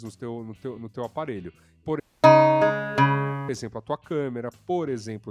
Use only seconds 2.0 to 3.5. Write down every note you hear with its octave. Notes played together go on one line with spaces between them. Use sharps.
C#3 D#4
G#3
C#3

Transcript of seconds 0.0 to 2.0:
no teu, no teu, no teu aparelho. Por